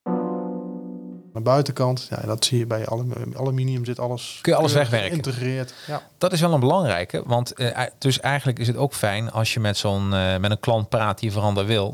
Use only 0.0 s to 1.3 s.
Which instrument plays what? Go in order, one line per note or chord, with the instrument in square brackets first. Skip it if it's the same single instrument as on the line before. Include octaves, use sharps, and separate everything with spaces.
[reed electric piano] F3 F#3 B3 D4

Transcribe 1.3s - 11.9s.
de buitenkant. Ja, dat zie je bij alum- aluminium zit alles. Kun je alles wegwerken? Geïntegreerd. Ja. Dat is wel een belangrijke, want eh, dus eigenlijk is het ook fijn als je met zo'n eh, met een klant praat die veranda wil,